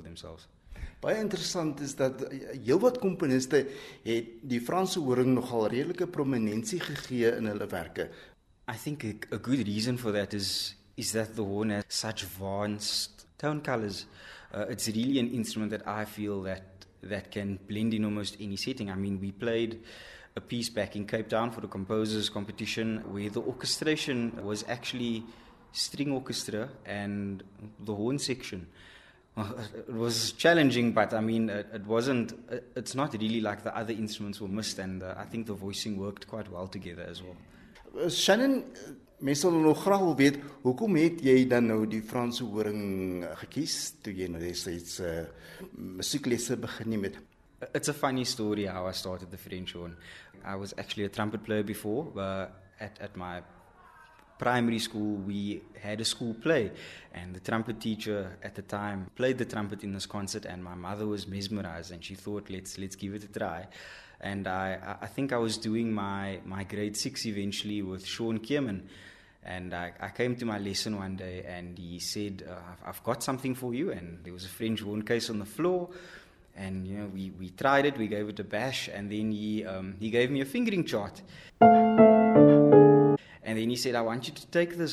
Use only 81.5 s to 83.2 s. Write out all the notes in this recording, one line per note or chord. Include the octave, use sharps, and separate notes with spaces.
A3 F5
A3 E5
D3 D5
D3 G#4